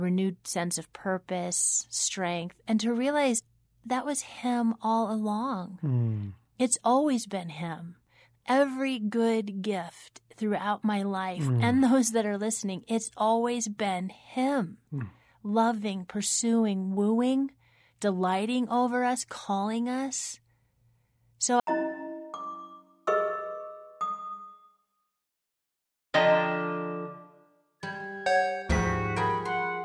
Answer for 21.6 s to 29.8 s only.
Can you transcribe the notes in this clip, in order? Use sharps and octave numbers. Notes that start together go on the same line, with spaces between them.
C#4 E4 D#5 A#5
D6
G#4 B4 D#5 C#6 E6
D#6
D3 F3 D4 D#5 G5 A#5
G3 G#6
C#5 F#5 G6
D2 G#2 F3 G3 F#4 B6
G#4 A#4 G5 B5
F#5 C6